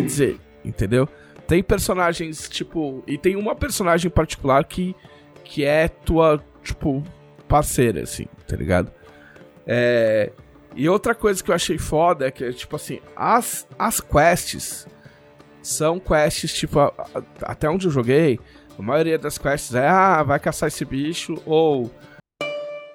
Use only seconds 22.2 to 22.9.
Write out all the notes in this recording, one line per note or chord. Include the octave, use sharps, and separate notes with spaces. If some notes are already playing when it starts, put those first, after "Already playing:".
D5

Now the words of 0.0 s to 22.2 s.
dizer, entendeu? Tem personagens, tipo, e tem uma personagem em particular que, que é tua, tipo, parceira, assim, tá ligado? É, e outra coisa que eu achei foda é que, tipo assim, as, as quests são quests, tipo, a- a- até onde eu joguei, a maioria das quests é, ah, vai caçar esse bicho, ou,